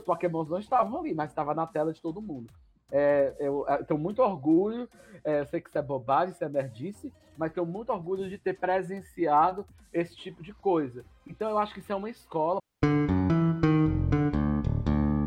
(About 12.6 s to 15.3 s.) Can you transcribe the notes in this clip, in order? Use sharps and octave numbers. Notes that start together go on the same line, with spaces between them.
D3
F#2
E3
D#3
F1
D3
D2
D1
D2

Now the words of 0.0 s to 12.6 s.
Pokémons não estavam ali, mas estava na tela de todo mundo. É, eu, eu tenho muito orgulho, é, eu sei que isso é bobagem, isso é nerdice, mas tenho muito orgulho de ter presenciado esse tipo de coisa. Então eu acho que isso é uma escola,